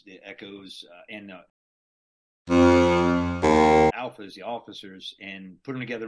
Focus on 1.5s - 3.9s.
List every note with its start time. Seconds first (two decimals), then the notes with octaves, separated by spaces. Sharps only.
2.50 F2
3.43 D#2